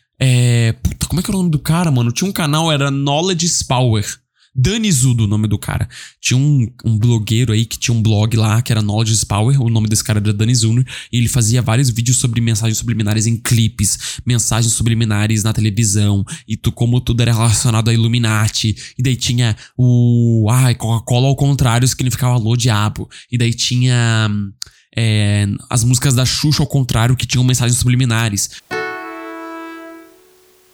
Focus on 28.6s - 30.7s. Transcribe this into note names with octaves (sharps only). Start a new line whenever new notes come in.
E4 F#4 A4